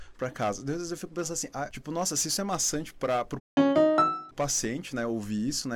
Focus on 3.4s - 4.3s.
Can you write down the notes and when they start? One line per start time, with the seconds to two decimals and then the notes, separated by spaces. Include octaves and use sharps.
3.57 C#4
3.76 D#4
3.98 E6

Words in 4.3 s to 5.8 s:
paciente, né, ouvir isso, né?